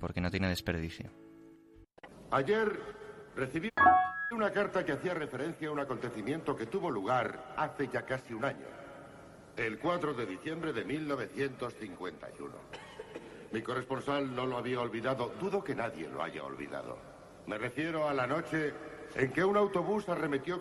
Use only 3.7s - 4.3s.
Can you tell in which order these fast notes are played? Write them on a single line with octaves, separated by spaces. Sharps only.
G#6 C#6 E6 F#5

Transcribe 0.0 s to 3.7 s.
porque no tiene desperdicio. Ayer recibí